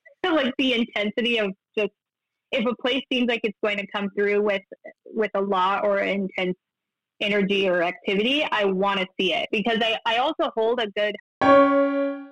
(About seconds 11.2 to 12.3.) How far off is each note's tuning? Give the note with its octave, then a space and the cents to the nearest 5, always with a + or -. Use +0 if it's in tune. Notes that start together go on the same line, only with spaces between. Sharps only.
C#4 +15 C#5 +0 G5 +0